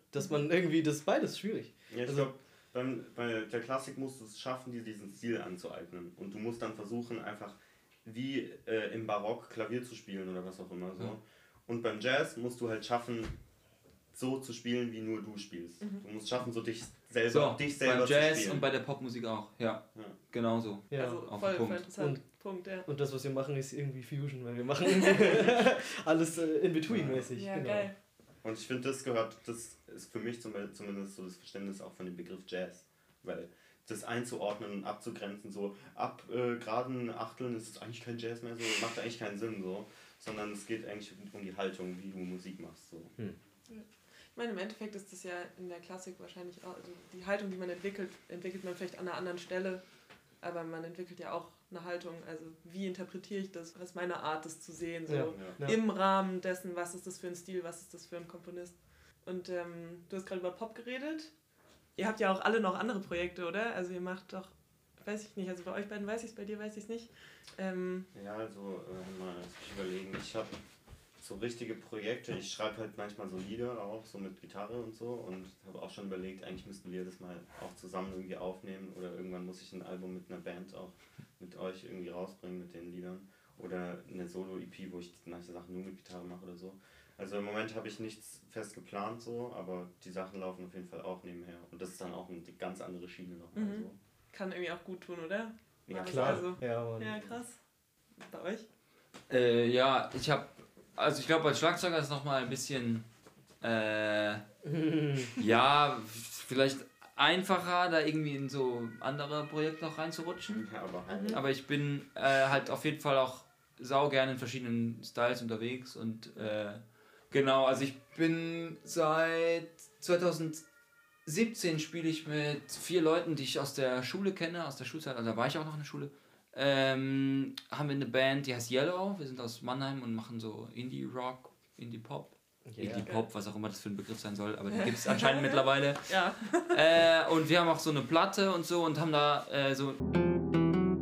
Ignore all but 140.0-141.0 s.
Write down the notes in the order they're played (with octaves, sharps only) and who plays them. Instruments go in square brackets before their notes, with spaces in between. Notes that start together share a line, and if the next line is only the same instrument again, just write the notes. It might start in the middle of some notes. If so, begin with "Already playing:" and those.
Already playing: [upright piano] E1 E2 C3 E3 G3
[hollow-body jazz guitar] F3
E3
F#3